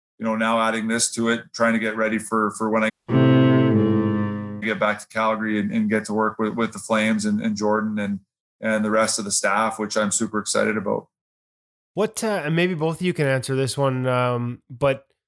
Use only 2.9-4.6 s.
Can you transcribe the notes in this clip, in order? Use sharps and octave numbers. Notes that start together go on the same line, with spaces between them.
A2 C3
G#2